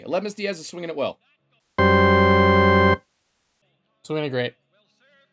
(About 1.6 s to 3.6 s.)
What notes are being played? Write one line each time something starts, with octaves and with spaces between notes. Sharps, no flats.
F#2 G3 C5 C6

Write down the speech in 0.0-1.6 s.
Lemus Diaz is swinging it well.